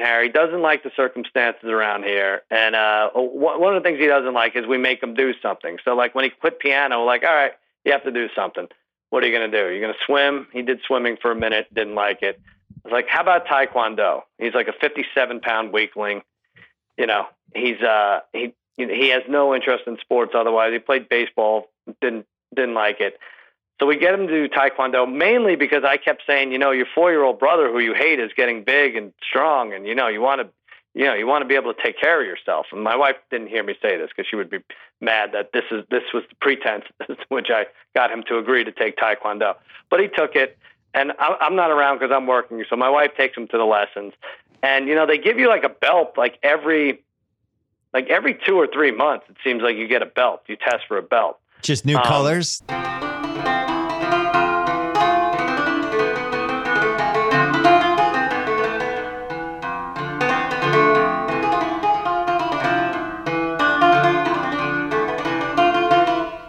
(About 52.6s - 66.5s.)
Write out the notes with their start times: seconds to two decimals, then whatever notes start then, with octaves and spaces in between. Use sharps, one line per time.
52.69 C3 F3 C4
52.85 C4
53.01 E2 D4
53.23 E4
53.35 D3
53.39 F3
53.45 C4
53.68 E2 E4
53.89 E4
54.01 C3 F3
54.11 F4
54.34 F2 F4
54.67 E3
54.95 G#4
55.00 A2 F4
55.33 E3
55.38 B3
55.48 C4
55.57 D4
55.66 A2 E4
55.83 D4
55.92 A3
55.99 F3 B3
56.16 B3
56.32 A2 B3
56.49 C4
56.65 E3 B3
56.75 G#3
56.82 A3
56.98 F2 G#3
57.14 A3
57.31 D3 F3 C4
57.54 E4
57.64 G#2 F4
57.81 F4
57.97 E3 G#4
58.14 C4
58.31 G#2 B3
58.47 A3
58.58 B3
58.63 E3 A3
58.80 B3
58.96 G#2
59.30 E3
59.62 F2
59.96 D3 F3
60.21 B3
60.29 E2 C4
60.51 B3
60.62 D3 F3
60.73 A3
60.95 F2
61.28 C3 E3
61.43 G#4
61.52 F4
61.61 G#2 E4
61.83 G#4
61.94 F3
62.05 F4
62.27 E2 F4
62.39 E4
62.52 D4
62.60 C3 F3 E4
62.93 G#2
63.26 E3
63.59 E2 D4
63.81 F4
63.92 D3 F3
64.03 F4
64.25 F2 E4
64.34 D4
64.43 C4
64.52 D4
64.59 D3 F3
64.91 E2 A3
65.08 B3
65.18 D4
65.25 C3 E3 E4
65.41 D4
65.57 A2 F4
65.74 F4
65.91 E3 F4
66.07 E4